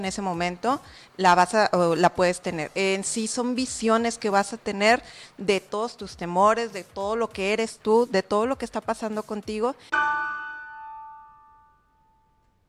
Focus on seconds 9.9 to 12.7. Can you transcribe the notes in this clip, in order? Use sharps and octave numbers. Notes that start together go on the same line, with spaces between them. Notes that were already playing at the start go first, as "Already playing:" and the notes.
A5 D6 D#6 F#6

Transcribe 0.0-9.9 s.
en ese momento, la vas a, la puedes tener. En sí son visiones que vas a tener de todos tus temores, de todo lo que eres tú, de todo lo que está pasando contigo,